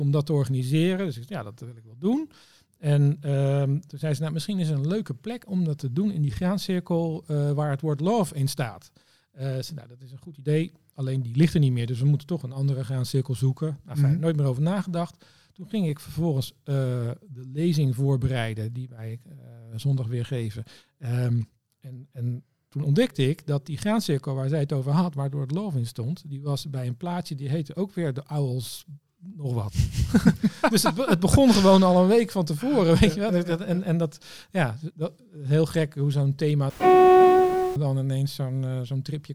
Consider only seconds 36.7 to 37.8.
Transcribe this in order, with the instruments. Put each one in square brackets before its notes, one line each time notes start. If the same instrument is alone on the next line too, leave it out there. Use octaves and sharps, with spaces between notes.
[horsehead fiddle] F#4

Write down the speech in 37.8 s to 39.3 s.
dan ineens zo'n uh, zo'n tripje